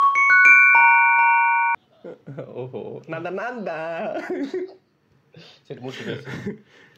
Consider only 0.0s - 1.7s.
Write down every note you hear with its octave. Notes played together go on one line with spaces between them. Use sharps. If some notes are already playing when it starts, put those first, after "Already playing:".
Already playing: C#6
C#7
F#6
D7
A#5
A#5